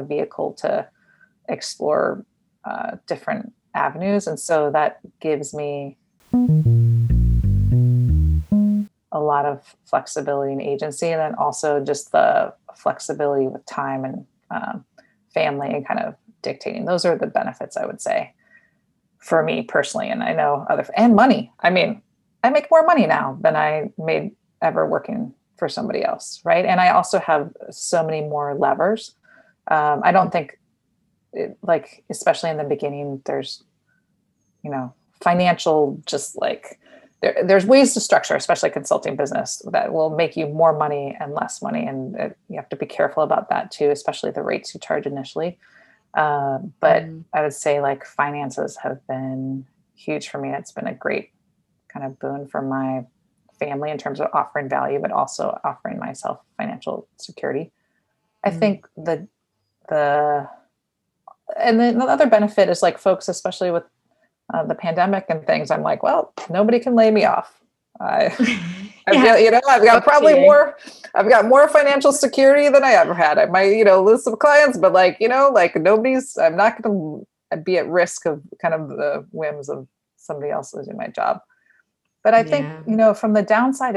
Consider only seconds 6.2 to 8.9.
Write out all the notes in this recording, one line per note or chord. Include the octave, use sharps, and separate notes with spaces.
B3
D#3
A#2
A#1
G1
B2
D#2
G#3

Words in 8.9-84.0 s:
a lot of flexibility and agency. And then also just the flexibility with time and um, family and kind of dictating. Those are the benefits I would say for me personally. And I know other, and money. I mean, I make more money now than I made ever working for somebody else right and i also have so many more levers um, i don't think it, like especially in the beginning there's you know financial just like there, there's ways to structure especially consulting business that will make you more money and less money and it, you have to be careful about that too especially the rates you charge initially uh, but mm. i would say like finances have been huge for me it's been a great kind of boon for my family in terms of offering value, but also offering myself financial security. I mm-hmm. think the the and then the other benefit is like folks, especially with uh, the pandemic and things. I'm like, well, nobody can lay me off. I, I yeah. feel, you know, I've got probably more, I've got more financial security than I ever had. I might, you know, lose some clients, but like, you know, like nobody's, I'm not going to be at risk of kind of the whims of somebody else losing my job. But I think, yeah. you know, from the downside,